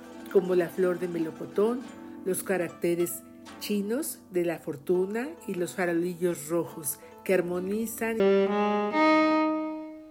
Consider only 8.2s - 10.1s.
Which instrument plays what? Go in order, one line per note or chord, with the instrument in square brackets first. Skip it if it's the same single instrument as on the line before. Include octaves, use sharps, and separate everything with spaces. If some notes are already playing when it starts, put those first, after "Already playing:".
Already playing: [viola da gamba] G3
G#3
D#4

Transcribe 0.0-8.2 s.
como la flor de melocotón, los caracteres chinos de la fortuna y los farolillos rojos que armonizan